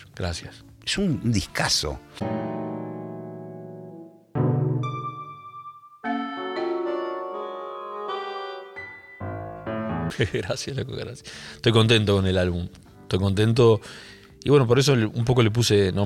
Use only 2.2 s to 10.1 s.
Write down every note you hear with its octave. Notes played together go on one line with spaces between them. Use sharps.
A#2 E3 F#3 G3 A3 D#4
G#2 B2 D3
D6
A#3 C#4 A4 F5
F#3
F4 D#5 G5
D4 A#4 C#5
G#3
G4 B4
B6
G#1
A2
E2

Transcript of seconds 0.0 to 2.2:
Gracias. Es un, discazo.